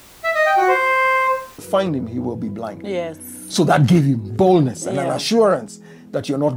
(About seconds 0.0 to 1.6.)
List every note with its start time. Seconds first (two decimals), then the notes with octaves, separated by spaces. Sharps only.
0.24 E5
0.35 D#5
0.46 G5
0.57 F#4
0.68 C5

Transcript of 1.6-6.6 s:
find him, he will be blind. Yes. So that gave him boldness and an assurance that you're not